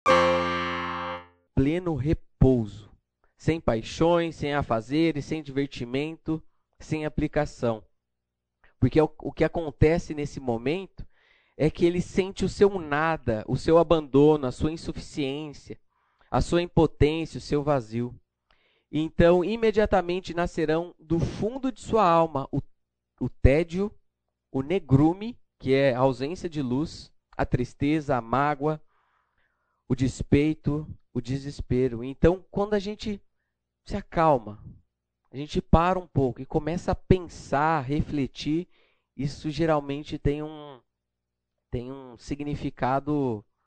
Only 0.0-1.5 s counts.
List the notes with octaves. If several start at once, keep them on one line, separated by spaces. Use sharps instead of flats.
F2 C4 C5 C#6 D6